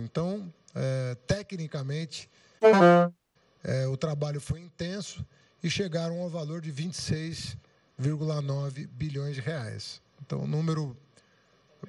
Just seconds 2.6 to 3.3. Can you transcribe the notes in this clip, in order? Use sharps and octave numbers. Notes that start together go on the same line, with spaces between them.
A3
G3
F3